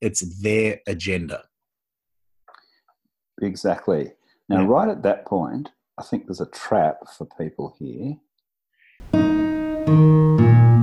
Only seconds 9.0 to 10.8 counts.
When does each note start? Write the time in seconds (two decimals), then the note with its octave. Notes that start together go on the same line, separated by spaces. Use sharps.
9.13 D#4
9.87 D#3
10.38 A#2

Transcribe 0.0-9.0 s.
It's their agenda. Exactly. Now, yeah. right at that point, I think there's a trap for people here,